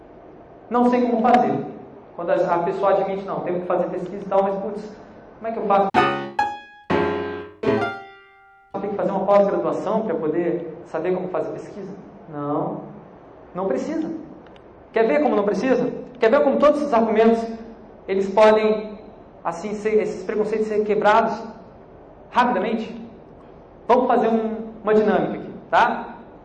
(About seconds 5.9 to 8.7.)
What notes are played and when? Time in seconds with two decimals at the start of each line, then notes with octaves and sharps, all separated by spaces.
5.94 C#2 F4 G4 F#5 A5 D#6
6.39 G#5
6.90 G#1 F#2 F3 G#3
7.63 A2 C3 G#3 A3
7.77 G4 F5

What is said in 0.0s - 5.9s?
Não sei como fazer. Quando a pessoa admite, não, tenho que fazer pesquisa e tal, mas putz, como é que eu faço?